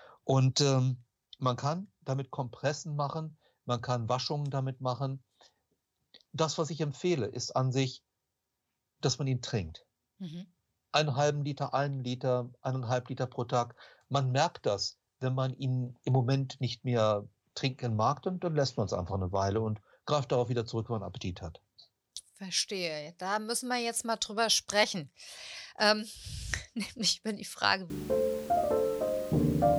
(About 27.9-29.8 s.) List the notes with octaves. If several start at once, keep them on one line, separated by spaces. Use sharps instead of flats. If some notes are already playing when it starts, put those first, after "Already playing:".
Already playing: D2 D3 G3
A4 C5
F5
D#5
D5
A4 C5
C5 D#5
F1 D#2 D3
D5 F5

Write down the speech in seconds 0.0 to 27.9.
Und ähm, man kann damit Kompressen machen, man kann Waschungen damit machen das, was ich empfehle, ist an sich, dass man ihn trinkt. Mhm. Einen halben Liter, einen Liter, eineinhalb Liter pro Tag. Man merkt das, wenn man ihn im Moment nicht mehr trinken mag, dann, dann lässt man es einfach eine Weile und greift darauf wieder zurück, wenn man Appetit hat. Verstehe. Da müssen wir jetzt mal drüber sprechen. Ähm, nämlich über die Frage,